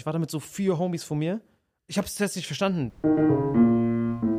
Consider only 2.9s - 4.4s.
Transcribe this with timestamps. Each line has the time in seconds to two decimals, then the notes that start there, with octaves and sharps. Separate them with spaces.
3.04 D#3
3.17 D#3
3.29 C#3
3.54 A#2
4.22 A2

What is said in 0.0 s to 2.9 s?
Ich war da mit so vier Homies von mir. Ich habe es zuerst nicht verstanden.